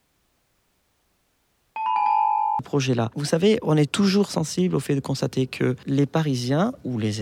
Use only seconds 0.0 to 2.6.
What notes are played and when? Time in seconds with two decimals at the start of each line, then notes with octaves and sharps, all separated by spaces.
1.76 A5
1.86 B5
1.96 G#5
2.06 A5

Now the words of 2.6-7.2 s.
projet-là. Vous savez, on est toujours sensible au fait de constater que les Parisiens ou les